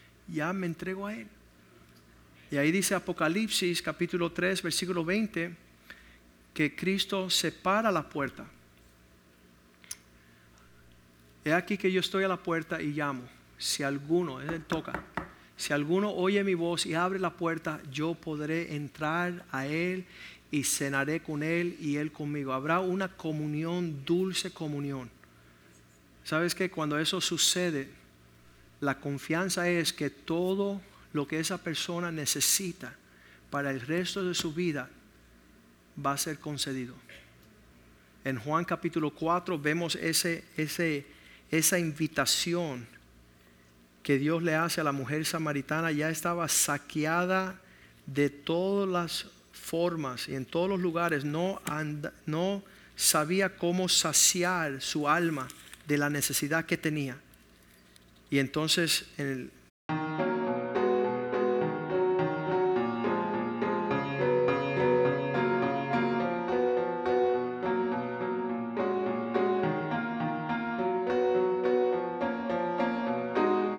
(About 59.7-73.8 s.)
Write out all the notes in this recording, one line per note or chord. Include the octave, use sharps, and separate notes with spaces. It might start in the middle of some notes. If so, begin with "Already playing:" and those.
D#3
F#3 A#3 C#4
B2
G#3 B3 F#4
B2
G#3 B3 F#4
D#3
F#3 C#4 F#4
D#3
F#3 C#4 F#4
A#2
F3 G#3
A#2
F3 G#3
C#3
F#3 B3
C#3
F#3 B3
C#3
F#3 A#3 F4
C#3
F#3 A#3 F4
F3
B3 F#4
F3
B3 F#4
B2
F#3 A#3
B2
F#3 A#3
A#2
G#3 C#4 F#4
A#2
G#3 C#4 F#4
D#3
A#3 F4
D#3
A#3 F4
F#3
B3 F#4
F#3
B3 F#4
F3
A#3 C#4
F3
A#3 C#4
B2
G#3 D#4 F#4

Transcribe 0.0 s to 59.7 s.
ya me entrego a Él. Y ahí dice Apocalipsis capítulo 3, versículo 20, que Cristo separa la puerta. He aquí que yo estoy a la puerta y llamo. Si alguno, Él toca, si alguno oye mi voz y abre la puerta, yo podré entrar a Él y cenaré con Él y Él conmigo. Habrá una comunión, dulce comunión. ¿Sabes que Cuando eso sucede, la confianza es que todo lo que esa persona necesita para el resto de su vida va a ser concedido. En Juan capítulo 4 vemos ese, ese, esa invitación que Dios le hace a la mujer samaritana. Ya estaba saqueada de todas las formas y en todos los lugares no, no sabía cómo saciar su alma de la necesidad que tenía. Y entonces en